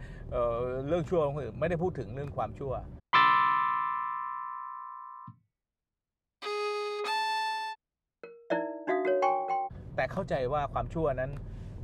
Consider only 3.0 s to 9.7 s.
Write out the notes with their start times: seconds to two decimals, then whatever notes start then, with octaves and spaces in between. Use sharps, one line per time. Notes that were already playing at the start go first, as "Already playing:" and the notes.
3.13 B5 C6 D6 E6 A6
6.42 G#4
7.05 A5
8.23 A#4
8.50 D#4 E4 A#4 D5 E5
8.87 D4 D#4 F#4 E5 F5 D#6
9.05 F#4 A#4 C#5
9.22 A#4 G5 G#5 C6 C#6
9.48 A#4 G5 C6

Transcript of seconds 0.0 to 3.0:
เเรื่องชั่วของคนอื่นไม่ได้พูดถึงเรื่องความชั่ว